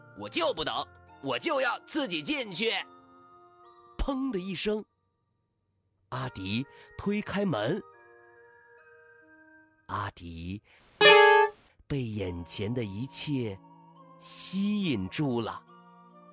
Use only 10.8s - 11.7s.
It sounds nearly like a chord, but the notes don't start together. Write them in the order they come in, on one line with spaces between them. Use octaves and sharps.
G#4 D5 A4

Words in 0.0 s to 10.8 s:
我就不等，我就要自己进去。砰的一声，阿迪推开门。阿迪